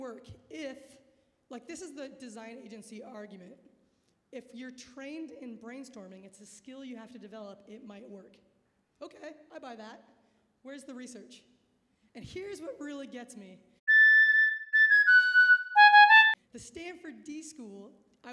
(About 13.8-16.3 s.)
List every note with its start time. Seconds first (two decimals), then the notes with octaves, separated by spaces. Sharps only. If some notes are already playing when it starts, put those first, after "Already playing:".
13.88 A6
14.73 A6
14.90 G#6
15.07 F#6
15.76 G#5
15.92 G#5
16.09 A5